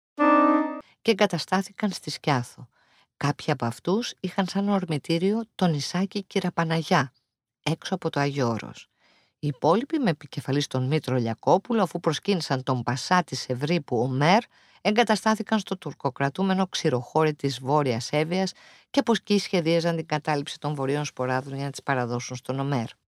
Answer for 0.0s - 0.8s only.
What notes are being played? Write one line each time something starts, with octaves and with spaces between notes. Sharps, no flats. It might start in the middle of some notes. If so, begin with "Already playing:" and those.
C4 D4 D#4